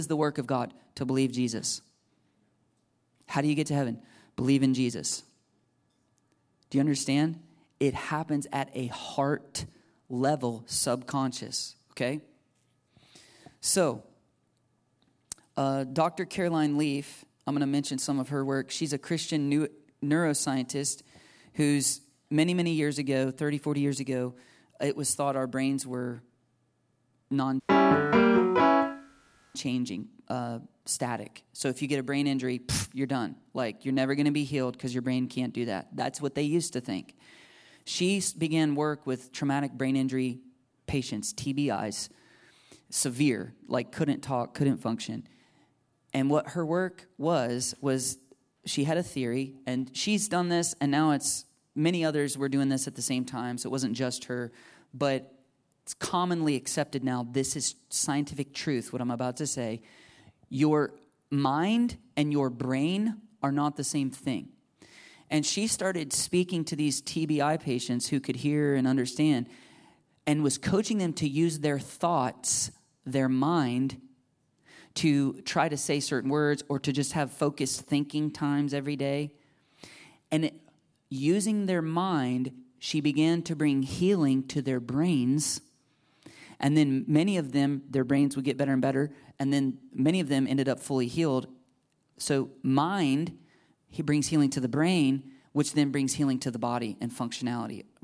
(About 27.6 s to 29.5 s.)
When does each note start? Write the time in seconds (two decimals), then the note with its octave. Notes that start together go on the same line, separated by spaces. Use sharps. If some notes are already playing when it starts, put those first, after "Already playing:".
27.69 G3 C#4 E4
27.91 D3
28.13 G3 A#3
28.34 F#3
28.56 C#4 E4 B4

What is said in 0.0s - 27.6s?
is the work of God? To believe Jesus. How do you get to heaven? Believe in Jesus. Do you understand? It happens at a heart level, subconscious, okay? So, uh, Dr. Caroline Leaf, I'm going to mention some of her work. She's a Christian new, neuroscientist who's many, many years ago, 30, 40 years ago, it was thought our brains were non